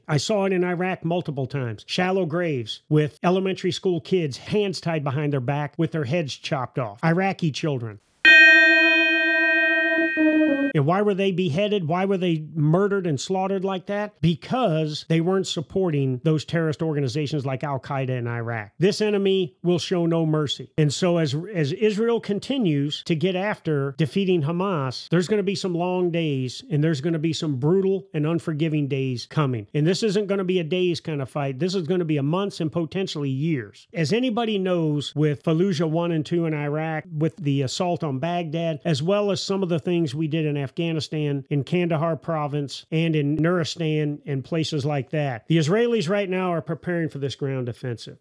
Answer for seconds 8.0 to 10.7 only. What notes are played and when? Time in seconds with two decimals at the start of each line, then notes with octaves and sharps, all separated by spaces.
8.25 E4 G6 A#6 D#7 G7
10.17 D#4
10.33 D#4
10.48 C#4